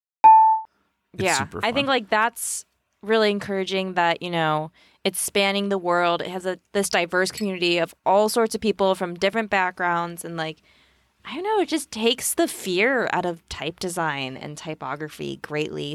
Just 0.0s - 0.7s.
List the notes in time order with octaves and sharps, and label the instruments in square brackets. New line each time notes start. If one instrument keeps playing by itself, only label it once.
[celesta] A5